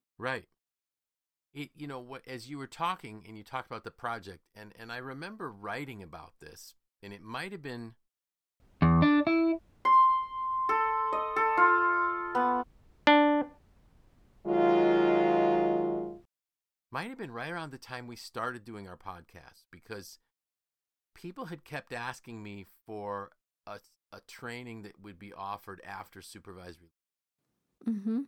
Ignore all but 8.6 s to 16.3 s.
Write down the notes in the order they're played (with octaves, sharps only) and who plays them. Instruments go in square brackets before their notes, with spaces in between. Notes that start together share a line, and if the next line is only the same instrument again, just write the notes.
[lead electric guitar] E2
D4
E4
[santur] C6
A4
D#5
A4
F4
B3
[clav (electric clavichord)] D4
[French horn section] D#3 F#3 G#3 F4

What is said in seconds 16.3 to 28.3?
might have been right around the time we started doing our podcast because people had kept asking me for a a training that would be offered after supervisory Mm-hmm.